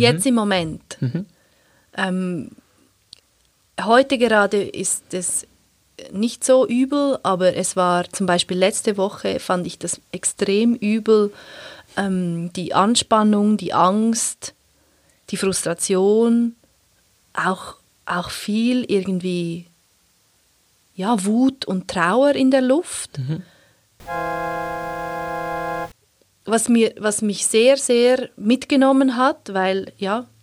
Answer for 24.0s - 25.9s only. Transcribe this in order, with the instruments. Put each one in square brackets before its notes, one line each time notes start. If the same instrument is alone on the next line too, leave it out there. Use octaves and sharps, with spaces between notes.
[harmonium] E3 C5 F5 G#5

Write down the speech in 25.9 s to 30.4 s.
was, mir, was mich sehr, sehr mitgenommen hat, weil ja,